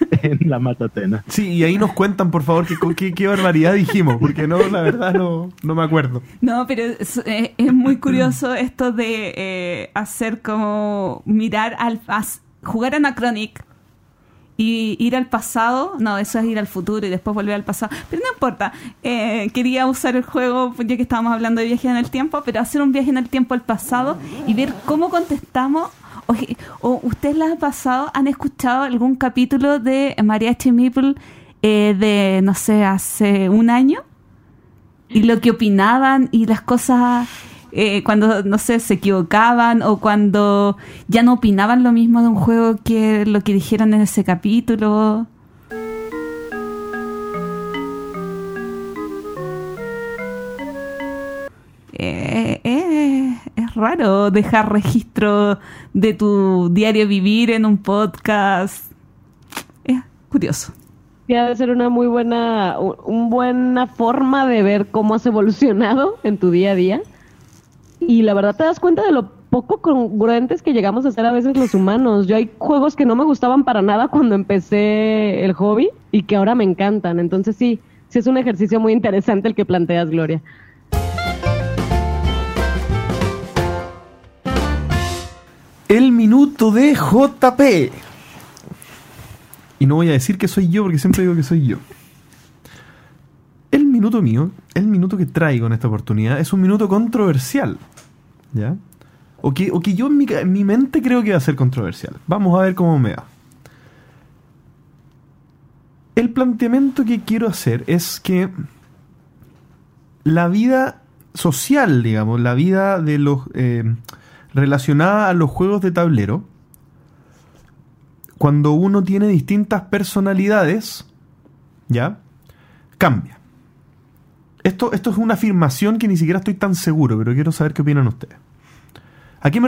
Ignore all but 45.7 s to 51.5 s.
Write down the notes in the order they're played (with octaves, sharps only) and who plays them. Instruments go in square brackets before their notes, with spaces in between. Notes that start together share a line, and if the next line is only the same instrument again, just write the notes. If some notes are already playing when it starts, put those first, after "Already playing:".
[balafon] A#3 [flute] A4
[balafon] D#4 [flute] A#4
[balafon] A#3 [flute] G#4
[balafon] A#3
F3
C#4
[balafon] F3 [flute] G4
[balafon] A#3
[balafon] D#4 [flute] G#4
[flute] G4
G#4
[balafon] D#3 [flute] F#4
[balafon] G3 [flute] A#4
[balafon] G3 [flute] B4
[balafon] C#4 [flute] C#5
[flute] D5
C#5
[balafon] C#4